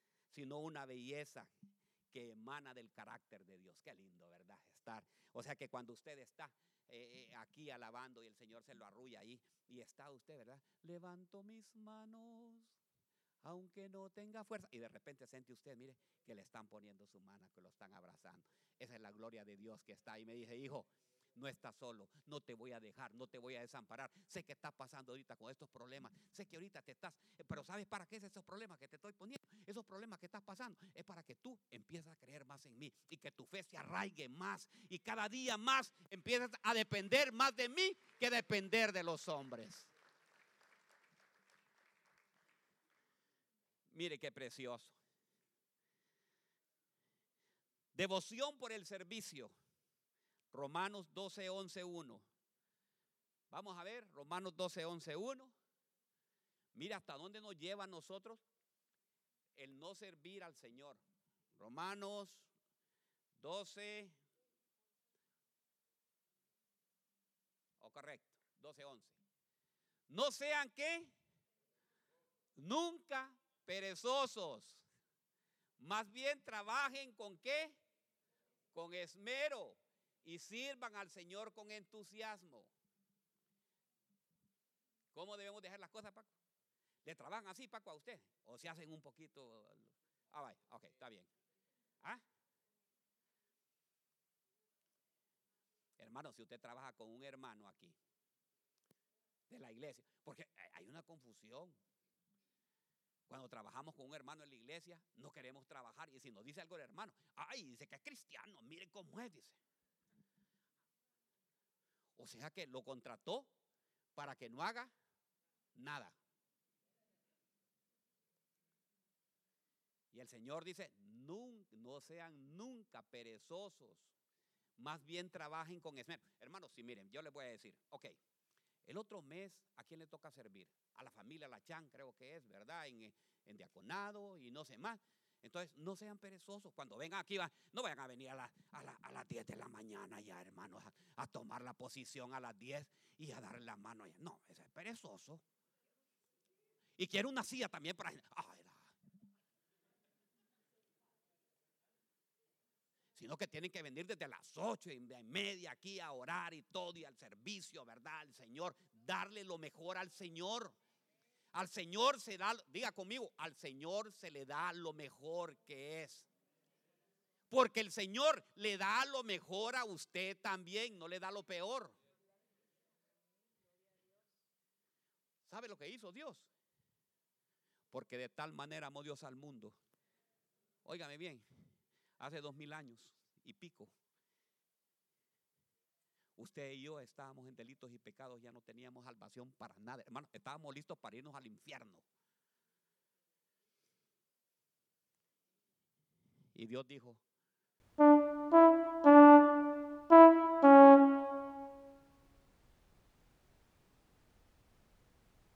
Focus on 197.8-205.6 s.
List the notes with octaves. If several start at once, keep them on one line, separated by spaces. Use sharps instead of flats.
D4
E4
D4
E4
C#4